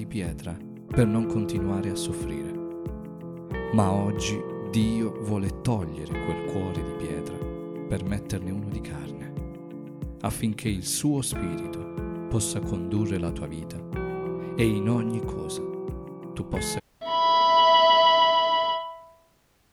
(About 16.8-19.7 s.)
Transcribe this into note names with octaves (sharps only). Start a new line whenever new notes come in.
E5 B5